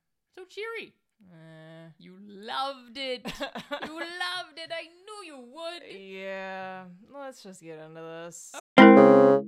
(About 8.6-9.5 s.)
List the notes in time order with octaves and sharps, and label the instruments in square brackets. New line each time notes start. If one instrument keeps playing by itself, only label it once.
[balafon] G#3 E4 A#4 [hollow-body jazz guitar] C4
[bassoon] C#3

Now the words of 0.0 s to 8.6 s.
So cheery. Eh. You loved it. you loved it. I knew you would. Yeah. Let's just get into this.